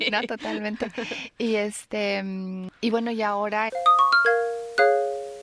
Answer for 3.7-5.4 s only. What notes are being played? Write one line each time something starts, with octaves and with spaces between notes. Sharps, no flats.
C5 F5
D#6
C#6
F6
A#4 F5 G#6
G#4 C#5 F5 F#6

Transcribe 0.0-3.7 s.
no, totalmente. Y este, y bueno, y ahora